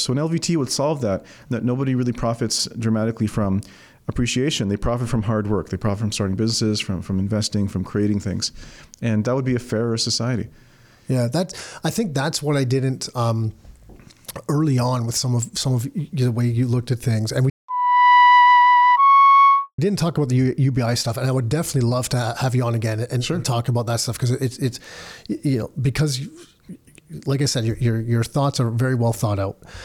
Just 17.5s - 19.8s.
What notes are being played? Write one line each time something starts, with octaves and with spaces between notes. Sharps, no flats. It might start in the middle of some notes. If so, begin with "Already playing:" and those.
B5
C#6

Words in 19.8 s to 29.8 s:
didn't talk about the U- UBI stuff. And I would definitely love to have you on again and, and talk about that stuff because it's it's you know because you, like I said, your, your your thoughts are very well thought out.